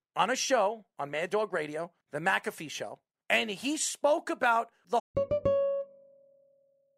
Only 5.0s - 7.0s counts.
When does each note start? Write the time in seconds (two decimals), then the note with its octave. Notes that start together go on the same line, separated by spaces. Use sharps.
5.17 C#5
5.31 D5
5.45 C#5